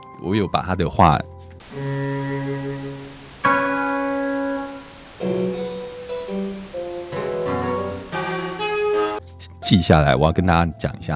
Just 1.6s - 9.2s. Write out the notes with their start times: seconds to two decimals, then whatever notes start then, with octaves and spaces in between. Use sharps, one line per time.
1.74 C#3
3.45 C#4 B4 C#5
5.20 C#2 B2 E3 F#3 G#3
5.54 B3 B4
6.09 B4 E5
6.28 G3
6.73 F3
7.12 E3 F#3 G#3
7.46 F#2 B2 C#4
7.62 B2 A#4 C#5
7.77 G3
8.12 E3 F#4
8.59 G#4
8.93 G#2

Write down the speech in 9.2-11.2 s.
记下来，我要跟大家讲一下。